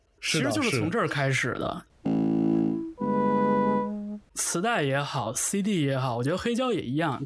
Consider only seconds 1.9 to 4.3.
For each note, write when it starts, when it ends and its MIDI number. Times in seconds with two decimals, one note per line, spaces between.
2.05 2.76 33
2.05 2.89 64
3.00 3.78 31
3.00 4.15 56
3.00 3.84 71